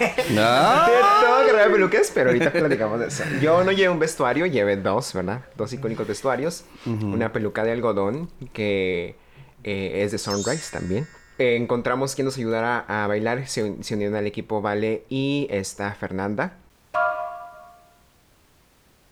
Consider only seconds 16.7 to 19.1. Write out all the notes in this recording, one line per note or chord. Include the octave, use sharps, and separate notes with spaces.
D#5 F5 B5 C#6 D6 F6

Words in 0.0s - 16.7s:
No. de todo carrera de peluques, pero ahorita platicamos de eso. Yo no llevé un vestuario, llevé dos, ¿verdad? Dos icónicos vestuarios. Una peluca de algodón que eh, es de Sunrise también. Eh, encontramos quien nos ayudara a bailar. Se, se unieron al equipo Vale y esta Fernanda.